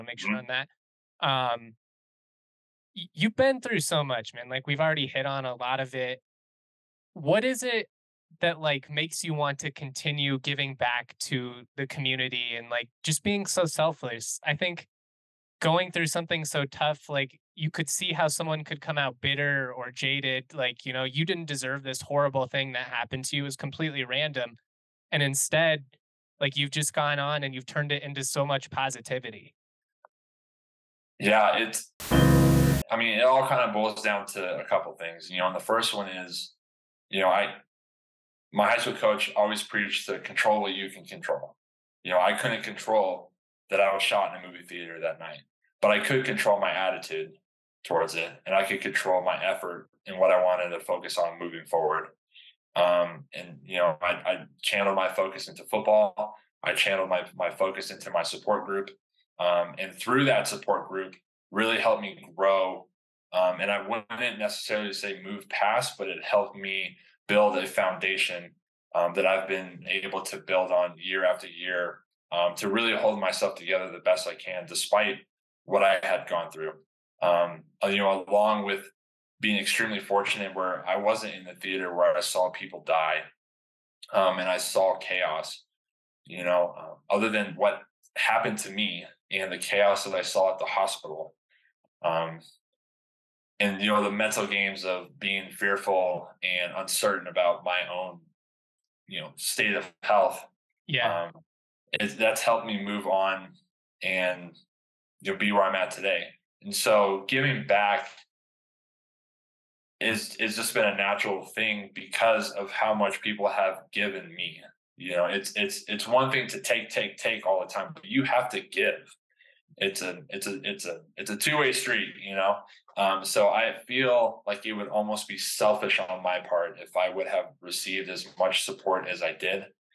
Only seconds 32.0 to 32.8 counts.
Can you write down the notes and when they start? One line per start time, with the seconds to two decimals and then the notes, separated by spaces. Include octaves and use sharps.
32.11 D1 C#2 E3 C4 D#5 G7